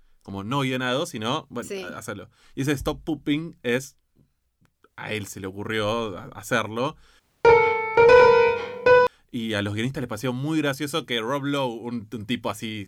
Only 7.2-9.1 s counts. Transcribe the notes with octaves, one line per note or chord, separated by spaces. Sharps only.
A#4
A4
A#4
B4
A#4
B4